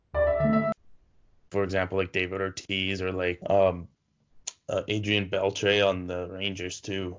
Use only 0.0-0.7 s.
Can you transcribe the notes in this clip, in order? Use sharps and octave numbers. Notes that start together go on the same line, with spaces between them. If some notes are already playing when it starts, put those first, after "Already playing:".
D2 D5
E5
D3 A3 E5
E5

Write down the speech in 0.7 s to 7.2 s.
for example, like David Ortiz or like um, uh, Adrian Beltre on the Rangers too.